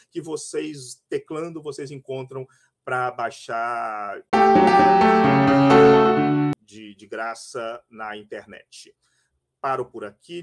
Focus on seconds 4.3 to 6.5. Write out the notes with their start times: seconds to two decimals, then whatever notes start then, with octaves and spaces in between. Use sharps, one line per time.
4.33 A3 G4
4.55 F#3
4.67 G4
4.79 F#3
5.01 A3
5.24 C#3
5.47 C#3
5.70 A3 F#4 A4
5.93 A3
6.05 F#4
6.17 D3